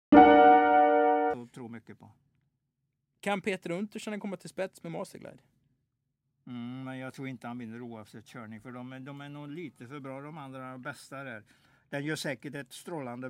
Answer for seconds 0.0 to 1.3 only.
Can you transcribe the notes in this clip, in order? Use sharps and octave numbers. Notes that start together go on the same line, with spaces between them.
D4 A#4 F#5